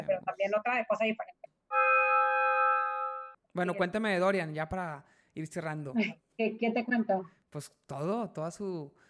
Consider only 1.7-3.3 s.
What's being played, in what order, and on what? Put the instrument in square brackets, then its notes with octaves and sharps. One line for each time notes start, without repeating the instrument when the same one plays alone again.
[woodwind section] C5 G#5 D#6 E6